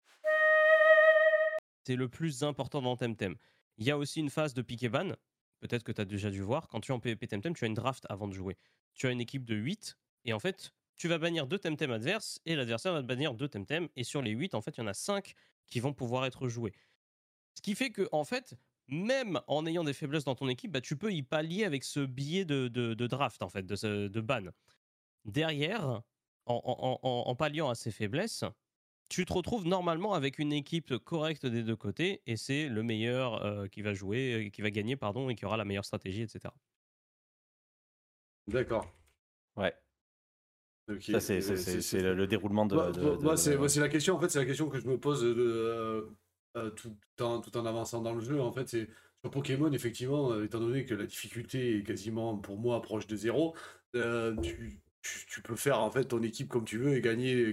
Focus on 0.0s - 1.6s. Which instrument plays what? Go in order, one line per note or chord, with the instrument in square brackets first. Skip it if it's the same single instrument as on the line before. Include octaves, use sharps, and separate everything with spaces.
[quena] D#5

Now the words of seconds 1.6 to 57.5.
c'est le plus important dans Temtem. Il y a aussi une phase de pick et ban peut-être que tu as déjà dû voir, quand tu es en PvP Temtem, tu as une draft avant de jouer. Tu as une équipe de 8, et en fait, tu vas bannir deux Temtem adverses, et l'adversaire va te bannir deux Temtem, et sur les 8, en fait, il y en a 5 qui vont pouvoir être joués. Ce qui fait que, en fait, même en ayant des faiblesses dans ton équipe, bah, tu peux y pallier avec ce billet de, de- de draft, en fait, de ban. Derrière, en, en- en- en palliant à ces faiblesses, tu te retrouves normalement avec une équipe correcte des deux côtés, et c'est le meilleur euh, qui va jouer, euh, qui va gagner, pardon, et qui aura la meilleure stratégie, etc. D'accord. Ouais, ça c'est c'est- c'est- c'est le, le déroulement de. Moi, de- moi- de- moi, c'est la question, en fait, c'est la question que je me pose de, euh, tout, en, tout en avançant dans le jeu. En fait, c'est sur Pokémon, effectivement, étant donné que la difficulté est quasiment pour moi proche de zéro, euh, tu, tu, tu peux faire en fait ton équipe comme tu veux et gagner,